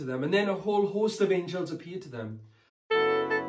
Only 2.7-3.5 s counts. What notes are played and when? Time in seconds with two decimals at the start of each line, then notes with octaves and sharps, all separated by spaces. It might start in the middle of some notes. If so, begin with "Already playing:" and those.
2.91 F#2 C#3 F#3 B3 E4 A4
3.29 A4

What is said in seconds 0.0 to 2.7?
them. And then a whole host of angels appeared to them.